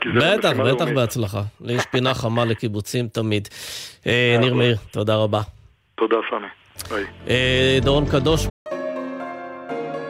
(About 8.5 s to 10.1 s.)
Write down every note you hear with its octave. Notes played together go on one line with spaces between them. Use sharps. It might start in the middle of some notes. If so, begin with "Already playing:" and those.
D#5
F3 C4 C#5
C5
F5
D#3 A#3 C#4 F5
C#5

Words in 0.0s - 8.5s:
כי זה בטח, בטח לאומית. בהצלחה. לי יש פינה חמה לקיבוצים תמיד. אה, ניר מאיר, תודה רבה. תודה, סמי. ביי. אה, דורון קדוש